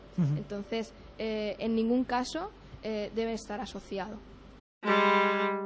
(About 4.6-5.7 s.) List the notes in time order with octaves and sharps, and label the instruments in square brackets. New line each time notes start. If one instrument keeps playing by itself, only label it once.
[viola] G3 G#3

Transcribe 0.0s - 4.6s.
Entonces, eh, en ningún caso eh, debe estar asociado.